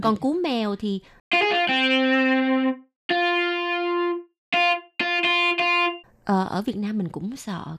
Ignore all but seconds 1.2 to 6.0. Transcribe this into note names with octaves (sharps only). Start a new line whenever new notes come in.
F4
G#4
F4
C4
F4
F4
F4
F4
F4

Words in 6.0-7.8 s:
ờ, ở Việt Nam mình cũng sợ.